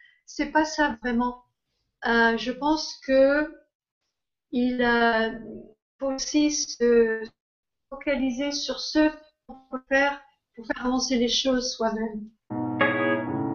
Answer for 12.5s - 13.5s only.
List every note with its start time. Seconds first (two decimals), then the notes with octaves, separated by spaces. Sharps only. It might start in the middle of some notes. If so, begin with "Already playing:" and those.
Already playing: G#2 B2
12.81 B3 E4 G#4 C#5
13.26 A2 C#3